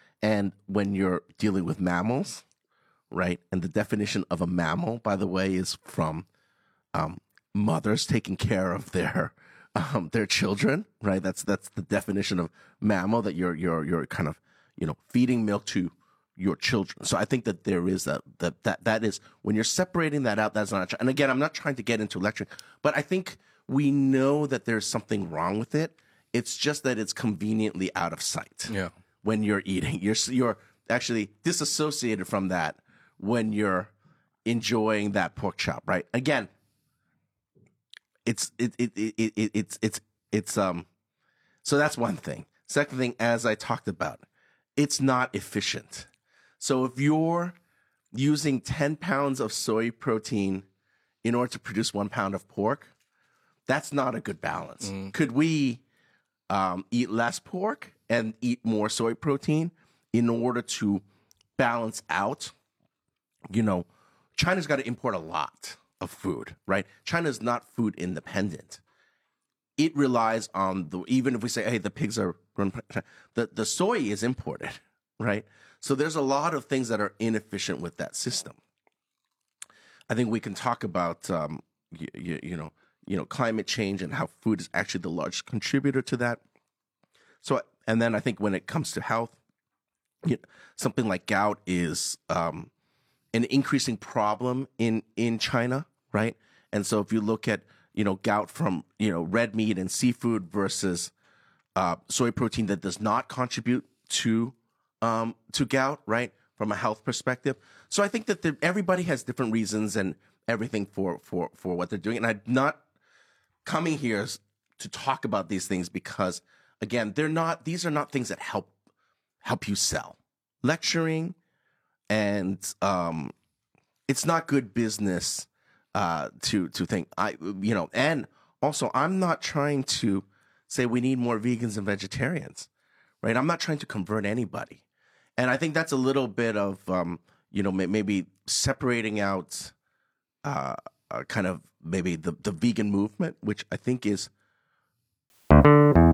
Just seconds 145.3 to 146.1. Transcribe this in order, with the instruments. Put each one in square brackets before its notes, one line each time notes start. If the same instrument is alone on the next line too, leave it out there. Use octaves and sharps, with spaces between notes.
[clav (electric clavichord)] D2
D3
E2